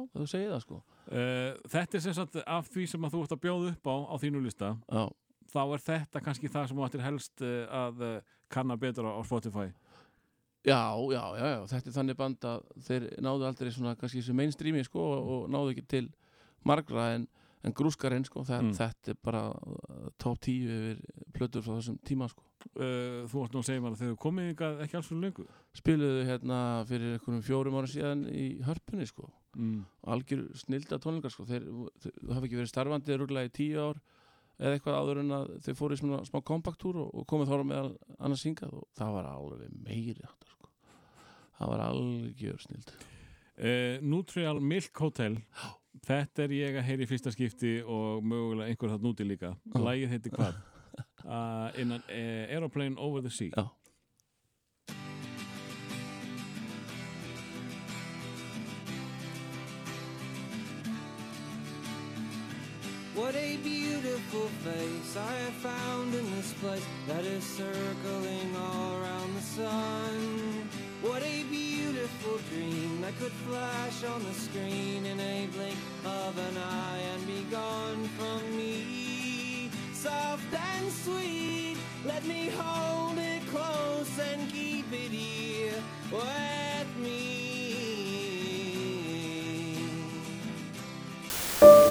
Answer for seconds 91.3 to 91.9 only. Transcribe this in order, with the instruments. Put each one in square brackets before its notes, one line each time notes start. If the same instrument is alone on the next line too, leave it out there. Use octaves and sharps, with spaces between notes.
[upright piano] D5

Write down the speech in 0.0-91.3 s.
þú segir það sko. Uh, þetta er sem sagt af því sem að þú ert að bjóða upp á á þínu lista já, þá er þetta kannski það sem þú ættir helst uh, að uh, kanna betur á, Spotify Já, já, já, já, þetta er þannig band að þeir náðu aldrei svona kannski þessu mainstreami sko og, og náðu ekki til margra en, en grúskarinn sko, Mm. þetta er bara uh, top 10 yfir plötur frá þessum tíma sko. uh, Þú ert nú að segja mér að þeir komið ekki alls fyrir lengu Spiluðu hérna fyrir einhverjum fjórum ára síðan í hörpunni sko mm. algjör snilda tónlingar sko þeir, þeir hafa ekki verið starfandi rúglega í tíu ár eða eitthvað áður en að þeir fóru í svona smá kompaktúr og, og komið þóra með annars syngað og það var alveg meiri áttar sko það var algjör snild uh, Nutrial Milk Hotel Þetta er ég að heyri í fyrsta skipti og mögulega einhver það núti líka Já. Lægið heiti hvað? Uh, innan uh, Aeroplane Over the Sea Já. What a beautiful face I have found in this place that is circling all around the sun. What a beautiful dream that could flash on the screen in a blink of an eye and be gone from me. Soft and sweet, let me hold it close and keep it here with me.